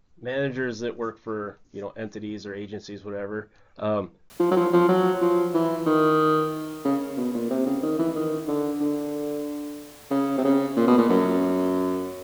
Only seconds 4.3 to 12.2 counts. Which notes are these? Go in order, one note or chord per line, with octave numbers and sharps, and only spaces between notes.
F3
F#3
F3
F3
F#3
F3
E3
D#3
C#3
B2
A#2
C3
C#3
D#3
E3
D#3
D3
D3
C#3
C3
C#3
A#2
B2
A#2
F#2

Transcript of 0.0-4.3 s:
managers that work for you know entities or agencies, whatever, um,